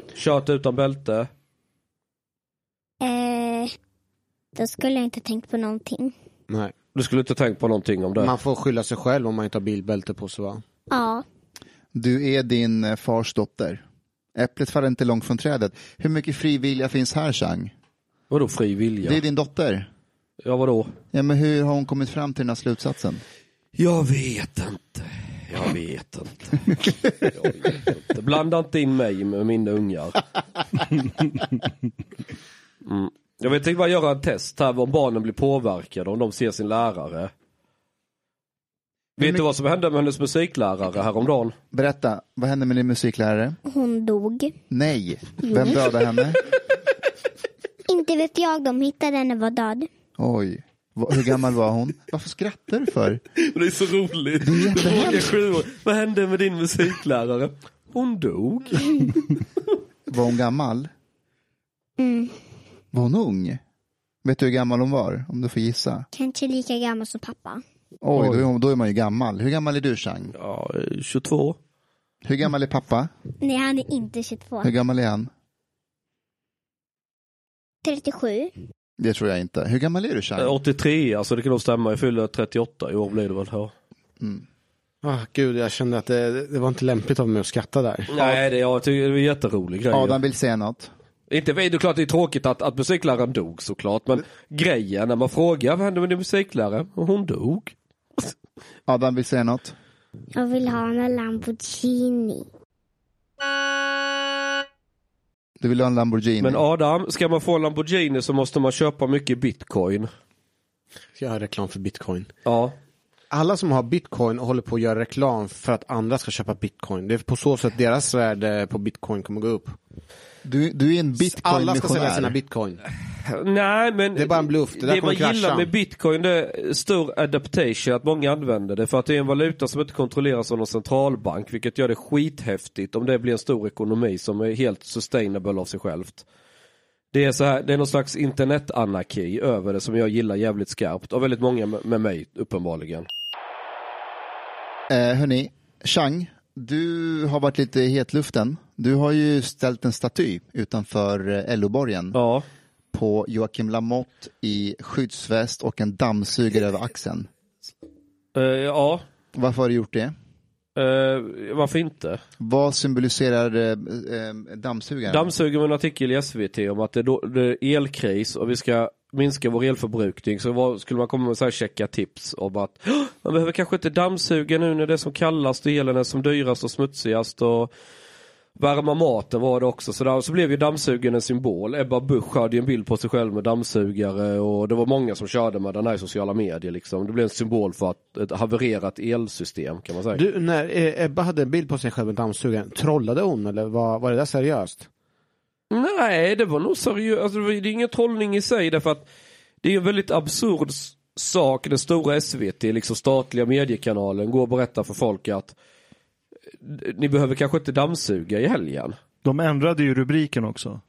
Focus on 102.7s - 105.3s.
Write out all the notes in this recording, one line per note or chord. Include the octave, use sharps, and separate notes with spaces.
C#4 F#6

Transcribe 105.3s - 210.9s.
Du vill ha en Lamborghini? Men Adam, ska man få en Lamborghini så måste man köpa mycket bitcoin. Jag har reklam för bitcoin. Ja. Alla som har bitcoin håller på att göra reklam för att andra ska köpa bitcoin. Det är på så sätt deras värde på bitcoin kommer gå upp. Du, du är en Alla ska sälja sina bitcoin-missionär. bitcoin. Nej men Det är bara en bluff. Det det man krascha. gillar med bitcoin det är stor adaptation, att många använder det. För att det är en valuta som inte kontrolleras av någon centralbank. Vilket gör det skithäftigt om det blir en stor ekonomi som är helt sustainable av sig självt. Det är så här, det är någon slags internetanarki över det som jag gillar jävligt skarpt. Och väldigt många med med mig uppenbarligen. Eh, hörni, Chang, du har varit lite i hetluften. Du har ju ställt en staty utanför eh, LO-borgen Ja. på Joakim Lamotte i skyddsväst och en dammsugare över axeln. Eh, ja. Varför har du gjort det? Eh, varför inte? Vad symboliserar eh, eh, dammsugaren? Dammsuger med en artikel i SVT om att det är, då, det är elkris och vi ska minska vår elförbrukning. Så var, skulle man komma med så här checka tips om att man behöver kanske inte dammsuga nu när det är som kallast och elen är som dyrast och smutsigast. Och värma maten var det också. Så, där, så blev ju dammsugaren en symbol. Ebba Busch hade ju en bild på sig själv med dammsugare och det var många som körde med den här i sociala medier. Liksom. Det blev en symbol för att ett havererat elsystem kan man säga. Du, när eh, Ebba hade en bild på sig själv med dammsugaren, trollade hon eller var, var det där seriöst? Nej, det var nog seriöst. Alltså, det är ingen trollning i sig därför att det är en väldigt absurd sak. Den stora SVT, liksom statliga mediekanalen, går och berättar för folk att eh, ni behöver kanske inte dammsuga i helgen. De ändrade ju rubriken också.